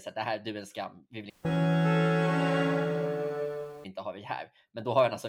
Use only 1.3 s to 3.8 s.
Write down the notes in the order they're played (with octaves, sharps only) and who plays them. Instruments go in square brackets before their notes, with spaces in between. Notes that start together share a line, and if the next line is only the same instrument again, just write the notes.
[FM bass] E3 [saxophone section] F#3 C4 C#4
[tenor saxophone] A4
D3